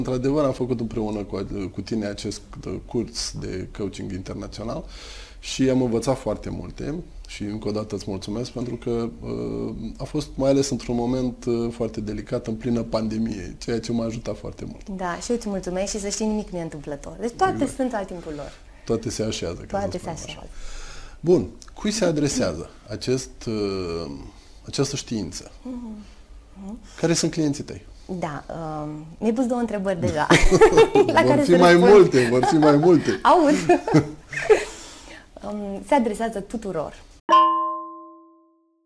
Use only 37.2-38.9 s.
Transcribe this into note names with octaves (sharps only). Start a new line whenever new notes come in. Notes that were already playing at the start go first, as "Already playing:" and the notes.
E4 D#5 C6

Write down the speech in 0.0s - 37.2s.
Într-adevăr, am făcut împreună cu, cu tine acest curs de coaching internațional și am învățat foarte multe și încă o dată îți mulțumesc pentru că uh, a fost mai ales într-un moment uh, foarte delicat, în plină pandemie, ceea ce m-a ajutat foarte mult. Da, și eu îți mulțumesc și să știi nimic nu e întâmplător. Deci toate exact. sunt al timpul lor. Toate se așează. Toate se așează. Așa. Bun. Cui se adresează acest, uh, această știință? Mm-hmm. Care sunt clienții tăi? Da, uh, mi-ai pus două întrebări deja. la vor care fi mai răspund. multe, vor fi mai multe. Aud. um, se adresează tuturor.